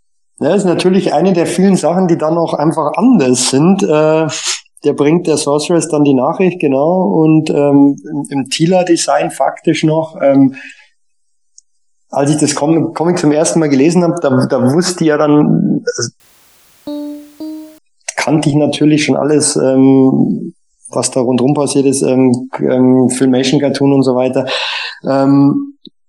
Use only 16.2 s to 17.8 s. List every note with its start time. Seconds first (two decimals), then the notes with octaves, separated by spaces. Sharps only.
16.87 D4
17.40 D#4